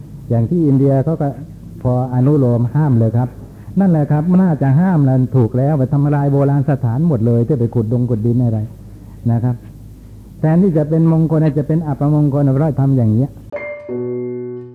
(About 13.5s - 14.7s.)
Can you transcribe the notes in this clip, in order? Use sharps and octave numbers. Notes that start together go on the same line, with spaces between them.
D5 C7
B2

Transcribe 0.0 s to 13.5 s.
อย่างที่อินเดียเขาก็พออนุโลมห้ามเลยครับนั่นแหละครับน่าจะห้ามแล้วถูกแล้วไปทำลายโบราณสถานหมดเลยที่ไปขุดดงขุดดินอะไรนะครับแทนที่จะเป็นมงคลจะเป็นอัปมงคลเราทำอย่างเนี้ย